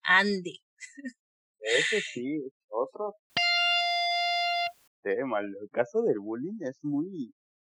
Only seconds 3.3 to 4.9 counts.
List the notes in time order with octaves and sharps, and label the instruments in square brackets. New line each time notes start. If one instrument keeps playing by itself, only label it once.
[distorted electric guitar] F5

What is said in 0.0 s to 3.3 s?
Ande. Ese sí, otro